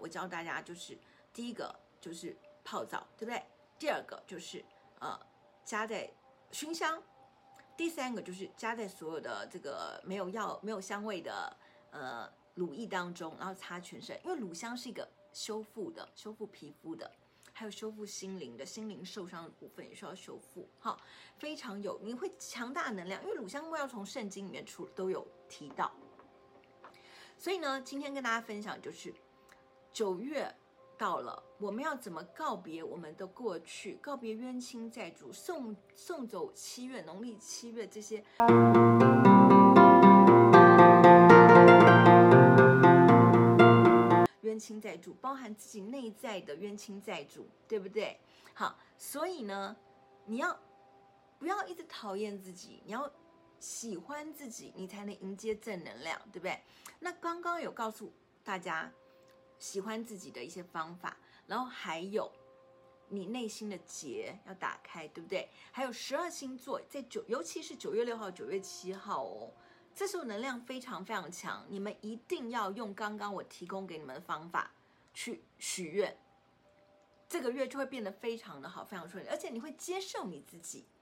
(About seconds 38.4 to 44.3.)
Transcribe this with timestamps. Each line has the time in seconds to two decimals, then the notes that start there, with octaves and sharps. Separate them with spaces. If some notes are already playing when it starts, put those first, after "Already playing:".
Already playing: A#3
38.48 A#2
38.74 A#2
39.00 C3 C4
39.25 G3
39.50 G3
39.76 G3 F4
40.03 G3
40.27 A#2
40.53 F3 G4
40.78 F3
41.04 F3
41.29 A#2 A#4
41.49 A#4
41.55 F3
41.68 F5
41.80 A#2
41.87 G5
42.06 F3
42.31 C3
42.58 C3
42.83 F3
43.08 A#2
43.33 A#2
43.59 A#2 F5
43.85 A#2
44.10 F3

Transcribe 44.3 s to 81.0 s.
冤亲债主，包含自己内在的冤亲债主，对不对？好，所以呢，你要不要一直讨厌自己？你要。喜欢自己，你才能迎接正能量，对不对？那刚刚有告诉大家喜欢自己的一些方法，然后还有你内心的结要打开，对不对？还有十二星座在九，尤其是九月六号、九月七号哦，这时候能量非常非常强，你们一定要用刚刚我提供给你们的方法去许愿，这个月就会变得非常的好，非常顺利，而且你会接受你自己，